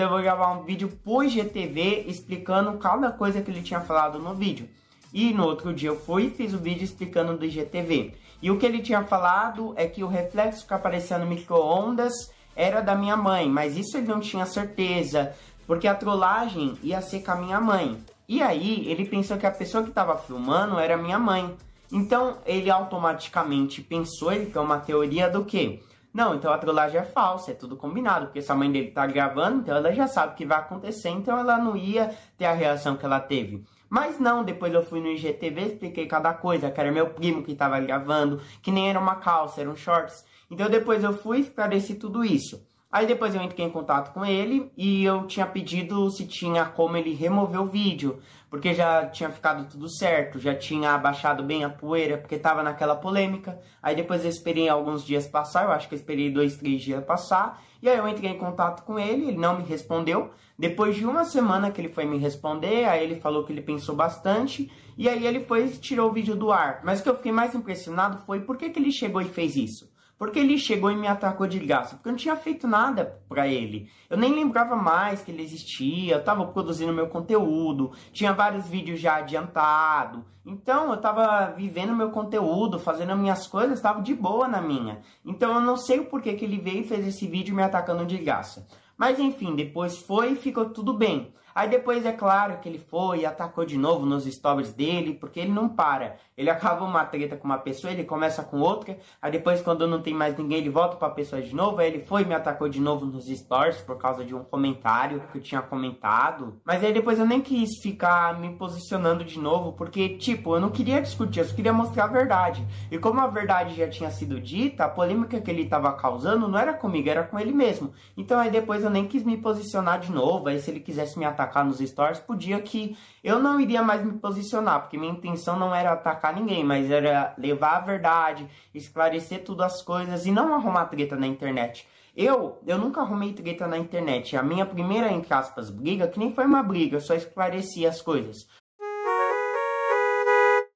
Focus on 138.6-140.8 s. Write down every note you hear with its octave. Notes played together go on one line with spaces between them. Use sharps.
G#4
F#4 A#4
C#5
G#4 B4
A#4 C#5
G#4 B4
G#4 B4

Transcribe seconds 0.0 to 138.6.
eu vou gravar um vídeo pro IGTV explicando cada coisa que ele tinha falado no vídeo. E no outro dia eu fui e fiz o vídeo explicando do IGTV. E o que ele tinha falado é que o reflexo que aparecia no micro-ondas era da minha mãe, mas isso ele não tinha certeza, porque a trollagem ia ser com a minha mãe. E aí ele pensou que a pessoa que estava filmando era minha mãe. Então ele automaticamente pensou, ele tem uma teoria do que? Não, então a trollagem é falsa, é tudo combinado, porque se a mãe dele tá gravando, então ela já sabe o que vai acontecer, então ela não ia ter a reação que ela teve. Mas não, depois eu fui no IGTV, expliquei cada coisa, que era meu primo que tava gravando, que nem era uma calça, eram shorts. Então depois eu fui esclareci tudo isso. Aí depois eu entrei em contato com ele e eu tinha pedido se tinha como ele remover o vídeo, porque já tinha ficado tudo certo, já tinha abaixado bem a poeira, porque tava naquela polêmica. Aí depois eu esperei alguns dias passar, eu acho que eu esperei dois, três dias passar, e aí eu entrei em contato com ele, ele não me respondeu. Depois de uma semana que ele foi me responder, aí ele falou que ele pensou bastante, e aí ele foi e tirou o vídeo do ar. Mas o que eu fiquei mais impressionado foi por que, que ele chegou e fez isso. Porque ele chegou e me atacou de graça. Porque eu não tinha feito nada para ele. Eu nem lembrava mais que ele existia. Eu tava produzindo meu conteúdo. Tinha vários vídeos já adiantado. Então eu tava vivendo meu conteúdo, fazendo minhas coisas, tava de boa na minha. Então eu não sei o porquê que ele veio e fez esse vídeo me atacando de graça. Mas enfim, depois foi e ficou tudo bem. Aí depois é claro que ele foi e atacou de novo nos stories dele, porque ele não para. Ele acaba uma treta com uma pessoa, ele começa com outra, aí depois quando não tem mais ninguém, ele volta pra pessoa de novo, aí ele foi e me atacou de novo nos stories por causa de um comentário que eu tinha comentado. Mas aí depois eu nem quis ficar me posicionando de novo, porque tipo, eu não queria discutir, eu só queria mostrar a verdade. E como a verdade já tinha sido dita, a polêmica que ele tava causando não era comigo, era com ele mesmo. Então aí depois eu nem quis me posicionar de novo, aí se ele quisesse me atacar atacar nos stories, podia que eu não iria mais me posicionar, porque minha intenção não era atacar ninguém, mas era levar a verdade, esclarecer tudo as coisas e não arrumar treta na internet. Eu, eu nunca arrumei treta na internet. A minha primeira, entre aspas, briga, que nem foi uma briga, eu só esclareci as coisas.